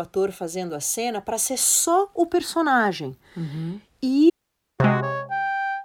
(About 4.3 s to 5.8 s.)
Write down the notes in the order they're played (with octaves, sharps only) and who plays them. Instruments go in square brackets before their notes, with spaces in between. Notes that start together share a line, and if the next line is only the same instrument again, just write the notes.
[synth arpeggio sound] C3 G#3 [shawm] F#4
[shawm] C#5
G5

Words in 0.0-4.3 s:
ator fazendo a cena para ser só o personagem. Uhum. E